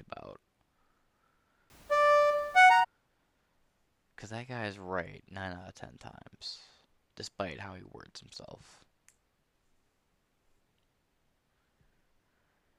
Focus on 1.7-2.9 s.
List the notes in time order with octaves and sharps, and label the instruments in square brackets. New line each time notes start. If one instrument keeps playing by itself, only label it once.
[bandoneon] D5
F#5
A#5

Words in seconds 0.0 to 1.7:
about.